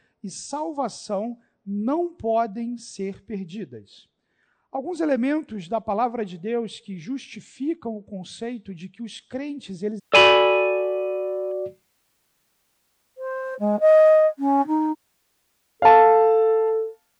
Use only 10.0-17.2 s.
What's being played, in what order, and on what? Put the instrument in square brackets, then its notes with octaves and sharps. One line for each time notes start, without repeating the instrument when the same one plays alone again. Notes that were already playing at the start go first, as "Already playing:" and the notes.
[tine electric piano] F#4 D5 [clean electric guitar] A4 G#5 B5
[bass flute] C5
G#3
D#5
C#4
D#4
[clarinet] A4 [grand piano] F5 A5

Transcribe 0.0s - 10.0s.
e salvação não podem ser perdidas. Alguns elementos da palavra de Deus que justificam o conceito de que os crentes eles